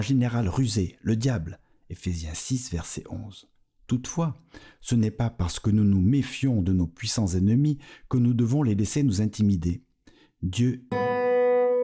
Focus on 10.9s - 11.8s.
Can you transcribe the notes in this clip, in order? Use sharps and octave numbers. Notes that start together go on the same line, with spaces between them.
B3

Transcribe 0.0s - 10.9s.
général rusé, le diable, Ephésiens 6, verset 11. Toutefois, ce n'est pas parce que nous nous méfions de nos puissants ennemis que nous devons les laisser nous intimider. Dieu